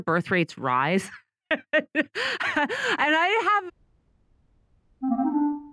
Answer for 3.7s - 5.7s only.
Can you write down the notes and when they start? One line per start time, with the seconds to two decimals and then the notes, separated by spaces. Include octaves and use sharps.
5.03 C4
5.10 A#3
5.17 C4
5.24 D#4
5.31 D4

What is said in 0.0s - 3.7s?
birth rates rise and I